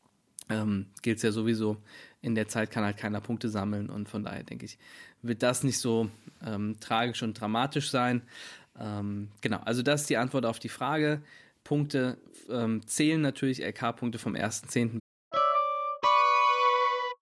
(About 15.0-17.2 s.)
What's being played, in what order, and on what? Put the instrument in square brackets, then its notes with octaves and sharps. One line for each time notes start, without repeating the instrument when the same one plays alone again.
[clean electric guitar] C#5 D5 [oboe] E5
[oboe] D6
[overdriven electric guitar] B4 [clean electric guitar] D5 [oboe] C#6